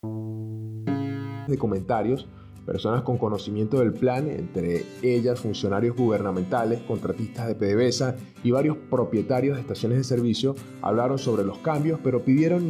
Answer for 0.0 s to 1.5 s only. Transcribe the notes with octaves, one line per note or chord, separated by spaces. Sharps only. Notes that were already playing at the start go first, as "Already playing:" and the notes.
A2
C#3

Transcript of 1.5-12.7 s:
de comentarios. Personas con conocimiento del plan, entre ellas funcionarios gubernamentales, contratistas de PDVSA y varios propietarios de estaciones de servicio, hablaron sobre los cambios pero pidieron